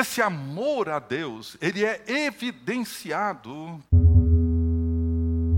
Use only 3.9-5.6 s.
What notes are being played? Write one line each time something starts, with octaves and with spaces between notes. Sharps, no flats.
E2
E2